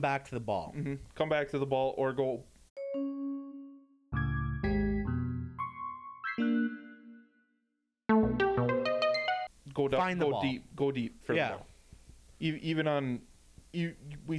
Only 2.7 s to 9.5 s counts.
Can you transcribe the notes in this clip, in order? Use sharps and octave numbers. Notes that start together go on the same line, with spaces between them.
C#5
C#4
C#2 A2 C#3 D6 G#6
G#1 D#2 G#3 G4 G#6 B6
F2 B2
C6 C#6
E6 G6 G#6 B6 C7
A#3 D4 F#6
A3
B1
G4
B2
C5
D#5
D#5
C7
F#5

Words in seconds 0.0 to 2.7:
back to the ball. Mhm. come back to the ball or go